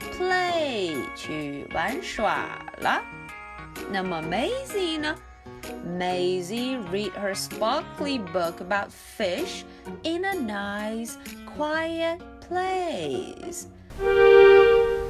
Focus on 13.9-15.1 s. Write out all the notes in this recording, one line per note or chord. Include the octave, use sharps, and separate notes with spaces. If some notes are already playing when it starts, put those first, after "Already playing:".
G4 A#4